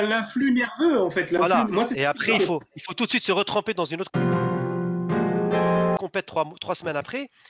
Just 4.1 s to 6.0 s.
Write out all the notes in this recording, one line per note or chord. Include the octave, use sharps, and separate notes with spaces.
C3 F3 G3 A#3 B3 F4
B2 F3 A#3 B3
F3 G3 G#3 A#3 F#4
G4 A4 C5 D#5 G5 G#5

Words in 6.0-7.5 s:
compète trois, trois semaines après.